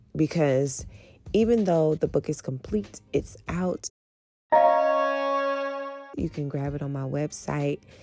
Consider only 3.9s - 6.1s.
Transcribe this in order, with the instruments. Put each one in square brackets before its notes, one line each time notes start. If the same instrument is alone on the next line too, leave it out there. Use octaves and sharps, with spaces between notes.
[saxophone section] C#4 C#5 [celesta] D#5 F5 [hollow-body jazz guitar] A#5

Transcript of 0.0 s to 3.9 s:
because even though the book is complete, it's out.